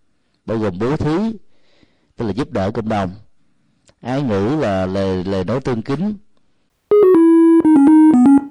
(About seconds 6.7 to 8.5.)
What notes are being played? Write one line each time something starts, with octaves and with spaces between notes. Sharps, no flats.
G#4
F#4
E4
D#4
C#4
D#4
B3
C#4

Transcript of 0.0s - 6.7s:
bao gồm bố thí tức là giúp đỡ cộng đồng ái ngữ là lời lời nói tương kính.